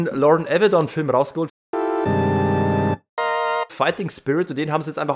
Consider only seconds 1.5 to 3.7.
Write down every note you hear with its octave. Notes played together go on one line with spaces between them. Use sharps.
E4 F4 G4 A4
G2 C3 D#3 G3 G#3 A5
A#4 D#5 F5 A#5 C6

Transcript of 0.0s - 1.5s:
Lauren Avedon Film rausgeholt,